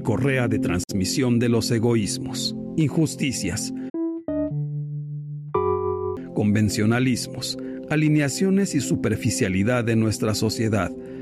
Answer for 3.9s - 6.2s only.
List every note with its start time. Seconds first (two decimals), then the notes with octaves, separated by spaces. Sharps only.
3.94 E4
4.28 D2 D4 D#5
4.51 D3
5.54 F#2 F#4 G#4 B5 D6